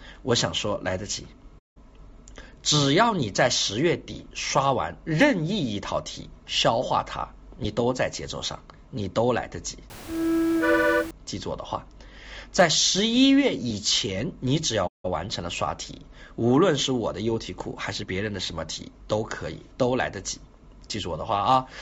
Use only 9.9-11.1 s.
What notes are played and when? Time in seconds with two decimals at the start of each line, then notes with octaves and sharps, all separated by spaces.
10.11 E4
10.61 B4 D5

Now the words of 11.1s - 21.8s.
记住我的话，在十一月以前，你只要完成了刷题，无论是我的优题库还是别人的什么题，都可以，都来得及。记住我的话啊！